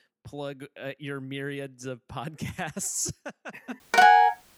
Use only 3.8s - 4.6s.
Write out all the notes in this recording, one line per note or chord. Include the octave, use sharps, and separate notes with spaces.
A#4 F#5 G#5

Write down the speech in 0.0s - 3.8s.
plug uh, your myriads of podcasts?